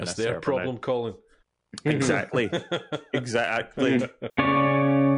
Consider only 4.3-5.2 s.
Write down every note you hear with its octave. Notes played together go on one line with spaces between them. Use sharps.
C#3 C#4 C#5 D5 C#6